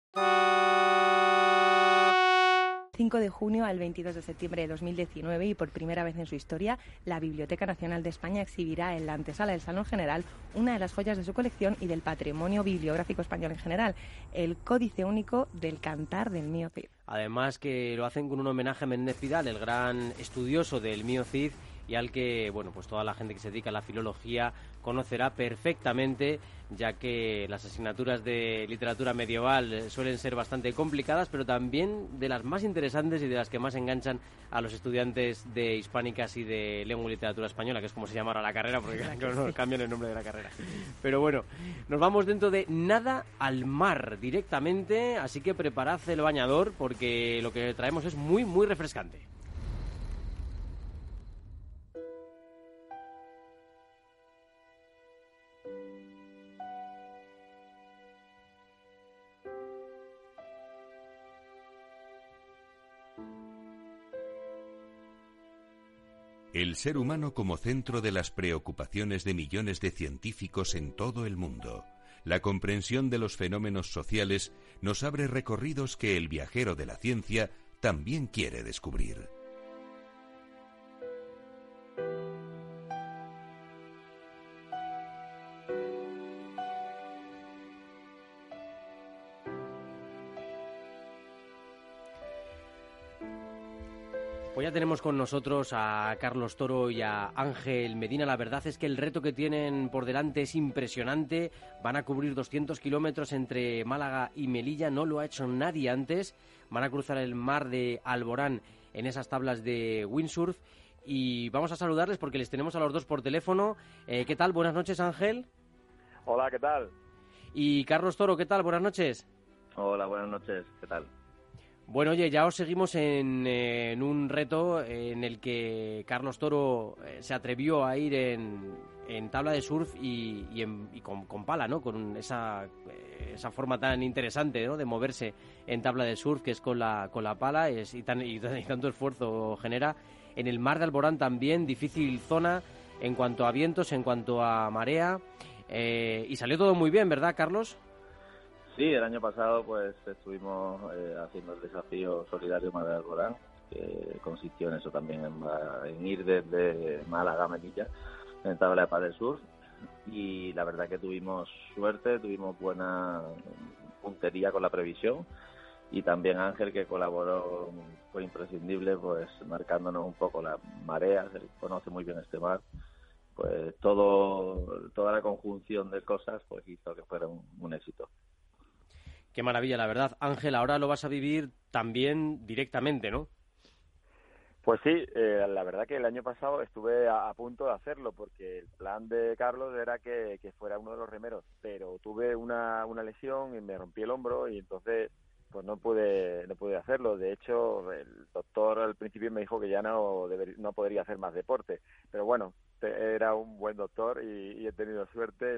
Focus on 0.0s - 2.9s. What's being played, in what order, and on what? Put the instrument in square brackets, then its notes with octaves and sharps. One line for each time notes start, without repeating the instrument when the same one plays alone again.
[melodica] G3 D#6 [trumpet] F#4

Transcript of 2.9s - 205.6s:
5 de junio al 22 de septiembre de 2019 y por primera vez en su historia, la Biblioteca Nacional de España exhibirá en la antesala del Salón General una de las joyas de su colección y del patrimonio bibliográfico español en general, el Códice Único del Cantar del Mío Cid. Además que lo hacen con un homenaje a Menéndez Pidal, el gran estudioso del Mío Cid, y al que, bueno, pues toda la gente que se dedica a la filología conocerá perfectamente, ya que las asignaturas de literatura medieval eh, suelen ser bastante complicadas, pero también de las más interesantes y de las que más enganchan a los estudiantes de hispánicas y de lengua y literatura española, que es como se llama ahora la carrera, porque no cambian el nombre de la carrera. Pero bueno, nos vamos dentro de nada al mar directamente, así que preparad el bañador porque lo que traemos es muy, muy refrescante. El ser humano como centro de las preocupaciones de millones de científicos en todo el mundo. La comprensión de los fenómenos sociales nos abre recorridos que el viajero de la ciencia también quiere descubrir. Pues ya tenemos con nosotros a Carlos Toro y a Ángel Medina. La verdad es que el reto que tienen por delante es impresionante. Van a cubrir 200 kilómetros entre Málaga y Melilla. No lo ha hecho nadie antes. Van a cruzar el mar de Alborán en esas tablas de windsurf. Y vamos a saludarles porque les tenemos a los dos por teléfono. Eh, ¿Qué tal? Buenas noches, Ángel. Hola, ¿qué tal? Y Carlos Toro, ¿qué tal? Buenas noches. Hola, buenas noches. ¿Qué tal? Bueno, oye, ya os seguimos en, en, un reto en el que Carlos Toro eh, se atrevió a ir en, en tabla de surf y, y, con, pala, ¿no? Con esa, eh, esa forma tan interesante, ¿no? De moverse en tabla de surf, que es con la, con la pala es, y, tan, y, tanto esfuerzo genera. En el mar de Alborán también, difícil zona en cuanto a vientos, en cuanto a marea. Eh, y salió todo muy bien, ¿verdad, Carlos? Sí, el año pasado pues estuvimos eh, haciendo el desafío solidario Madre Alborán, que consistió en eso también, en, ir desde Málaga a Melilla en tabla de Padre Sur. Y la verdad que tuvimos suerte, tuvimos buena puntería con la previsión y también Ángel que colaboró fue imprescindible pues marcándonos un poco las mareas, él conoce muy bien este mar pues todo toda la conjunción de cosas pues hizo que fuera un éxito. Qué maravilla, la verdad. Ángel, ahora lo vas a vivir también directamente, ¿no? Pues sí, eh, la verdad que el año pasado estuve a, punto de hacerlo porque el plan de Carlos era que, fuera uno de los remeros, pero tuve una, una lesión y me rompí el hombro y entonces pues no pude no pude hacerlo. De hecho, el doctor al principio me dijo que ya no no podría hacer más deporte, pero bueno, era un buen doctor y, he tenido suerte,